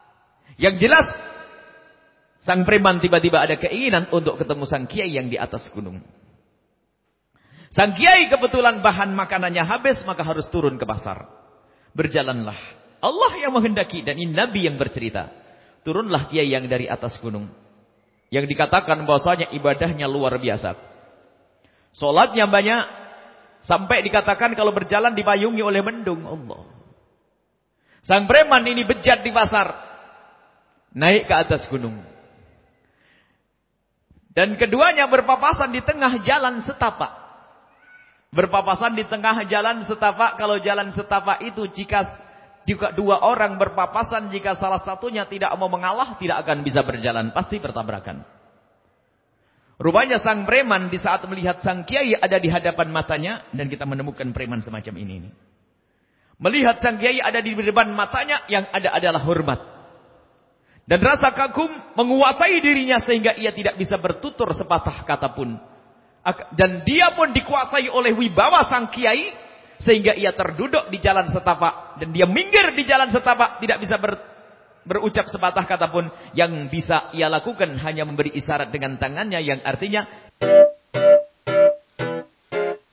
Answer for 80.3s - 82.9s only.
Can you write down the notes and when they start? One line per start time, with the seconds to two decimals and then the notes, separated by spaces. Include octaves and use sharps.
80.42 E3 G3 B3
80.94 E3 G3 B3
81.47 E3 G3 B3
81.99 E3 G3 B3
82.52 F3 G#3 C#4 F4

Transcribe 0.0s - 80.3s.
Yang jelas, sang preman tiba-tiba ada keinginan untuk ketemu sang kiai yang di atas gunung. Sang kiai kebetulan bahan makanannya habis, maka harus turun ke pasar. Berjalanlah. Allah yang menghendaki dan ini Nabi yang bercerita. Turunlah kiai yang dari atas gunung. Yang dikatakan bahwasanya ibadahnya luar biasa. Solatnya banyak. Sampai dikatakan kalau berjalan dipayungi oleh mendung. Allah. Sang preman ini bejat di pasar. Naik ke atas gunung. Dan keduanya berpapasan di tengah jalan setapak. Berpapasan di tengah jalan setapak. Kalau jalan setapak itu jika Juga dua orang berpapasan jika salah satunya tidak mau mengalah, tidak akan bisa berjalan. Pasti bertabrakan. Rupanya sang preman di saat melihat sang kiai ada di hadapan matanya. Dan kita menemukan preman semacam ini. Melihat sang kiai ada di depan matanya, yang ada adalah hormat. Dan rasa kagum menguasai dirinya sehingga ia tidak bisa bertutur sepatah kata pun. Dan dia pun dikuasai oleh wibawa sang kiai sehingga ia terduduk di jalan setapak. Dan dia minggir di jalan setapak. Tidak bisa ber, berucap sepatah kata pun. Yang bisa ia lakukan hanya memberi isyarat dengan tangannya. Yang artinya